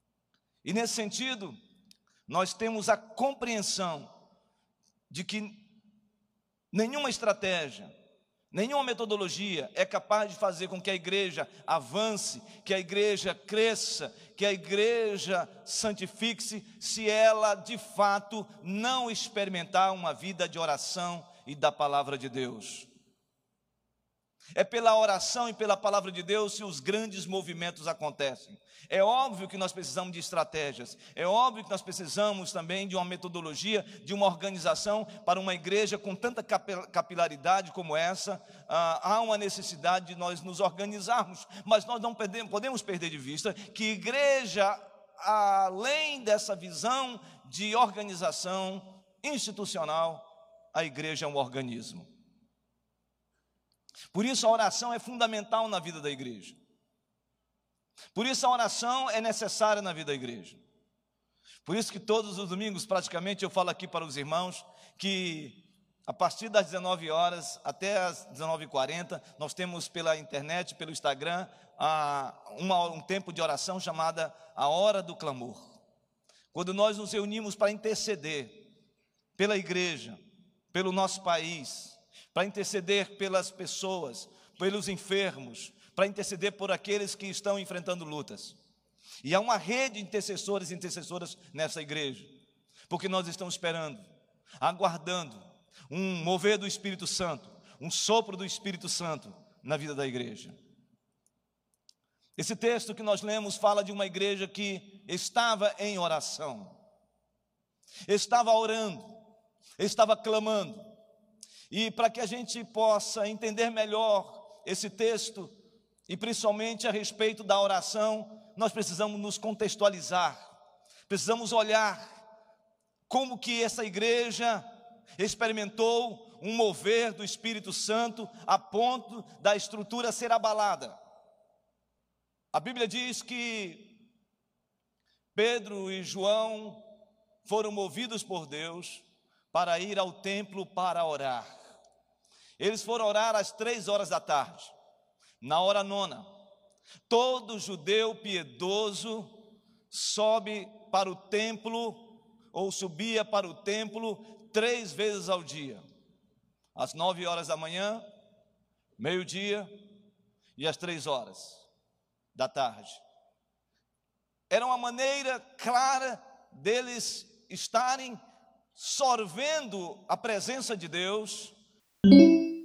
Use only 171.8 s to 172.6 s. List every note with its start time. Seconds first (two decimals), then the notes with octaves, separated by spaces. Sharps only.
172.04 G3
172.12 C#4
172.19 E4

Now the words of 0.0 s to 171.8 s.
E nesse sentido, nós temos a compreensão de que nenhuma estratégia, nenhuma metodologia é capaz de fazer com que a igreja avance, que a igreja cresça, que a igreja santifique-se, se ela de fato não experimentar uma vida de oração e da palavra de Deus. É pela oração e pela palavra de Deus que os grandes movimentos acontecem. É óbvio que nós precisamos de estratégias, é óbvio que nós precisamos também de uma metodologia, de uma organização para uma igreja com tanta capilaridade como essa. Ah, há uma necessidade de nós nos organizarmos, mas nós não podemos, perder de vista que igreja, além dessa visão de organização institucional, a igreja é um organismo. Por isso a oração é fundamental na vida da igreja. Por isso a oração é necessária na vida da igreja. Por isso que todos os domingos, praticamente, eu falo aqui para os irmãos que a partir das 19 horas até as 19h40, nós temos pela internet, pelo Instagram, um tempo de oração chamada a Hora do Clamor. Quando nós nos reunimos para interceder pela igreja, pelo nosso país, para interceder pelas pessoas, pelos enfermos, para interceder por aqueles que estão enfrentando lutas. E há uma rede de intercessores e intercessoras nessa igreja, porque nós estamos esperando, aguardando um mover do Espírito Santo, um sopro do Espírito Santo na vida da igreja. Esse texto que nós lemos fala de uma igreja que estava em oração, estava orando, estava clamando, e para que a gente possa entender melhor esse texto, e principalmente a respeito da oração, nós precisamos nos contextualizar, precisamos olhar como que essa igreja experimentou um mover do Espírito Santo a ponto da estrutura ser abalada. A Bíblia diz que Pedro e João foram movidos por Deus para ir ao templo para orar. Eles foram orar às três horas da tarde, na hora nona. Todo judeu piedoso sobe para o templo, ou subia para o templo três vezes ao dia: às nove horas da manhã, meio-dia e às três horas da tarde. Era uma maneira clara deles estarem sorvendo a presença de Deus